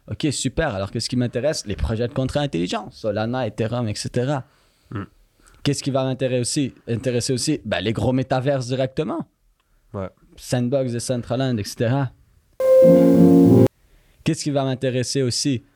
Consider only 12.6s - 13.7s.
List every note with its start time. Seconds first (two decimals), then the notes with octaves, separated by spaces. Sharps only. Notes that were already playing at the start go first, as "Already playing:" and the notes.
Already playing: C5
12.82 F3 A#3 C#4
13.13 F3 A#3 C#4
13.44 A#2 G3 C4